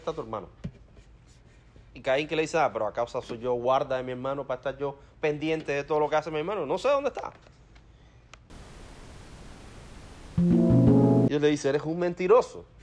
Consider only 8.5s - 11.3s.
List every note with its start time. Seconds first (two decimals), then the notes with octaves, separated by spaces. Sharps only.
10.38 F3
10.51 A#3 E4
10.70 B2 C4 C#4
10.87 A3 B3 C#4 G#4